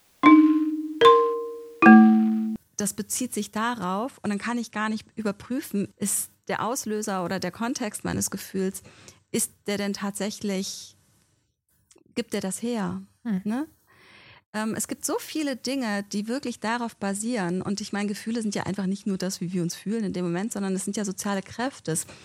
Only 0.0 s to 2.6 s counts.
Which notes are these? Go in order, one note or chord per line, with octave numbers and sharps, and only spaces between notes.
D4 D#4
A#4 C6
A3 E4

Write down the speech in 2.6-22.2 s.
das bezieht sich darauf und dann kann ich gar nicht überprüfen, ist der Auslöser oder der Kontext meines Gefühls, ist der denn tatsächlich, gibt der das her? Hm. Ne? Ähm, es gibt so viele Dinge, die wirklich darauf basieren. Und ich meine, Gefühle sind ja einfach nicht nur das, wie wir uns fühlen in dem Moment, sondern es sind ja soziale Kräfte.